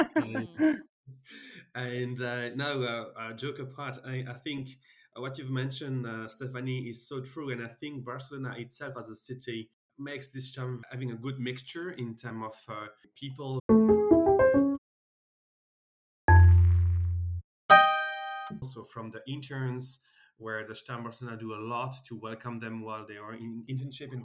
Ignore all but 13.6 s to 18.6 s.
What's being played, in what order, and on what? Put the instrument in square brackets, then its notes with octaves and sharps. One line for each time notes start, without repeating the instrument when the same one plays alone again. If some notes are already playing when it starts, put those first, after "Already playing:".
[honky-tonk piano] A3
G#4
E4
G4
C5
C#4
[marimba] F2
[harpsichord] D#5 G5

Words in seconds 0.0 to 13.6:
and, and uh, now, uh, joke apart, I, I think what you've mentioned, uh, Stephanie, is so true. And I think Barcelona itself as a city makes this Stam having a good mixture in terms of uh, people.